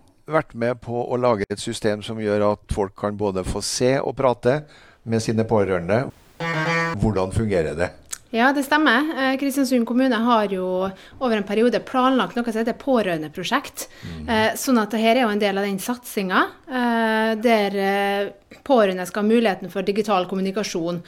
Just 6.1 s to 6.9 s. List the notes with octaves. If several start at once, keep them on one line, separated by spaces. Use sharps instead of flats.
E3
D#3
E3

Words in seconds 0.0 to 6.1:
vært med på å lage et system som gjør at folk kan både få se og prate med sine pårørende.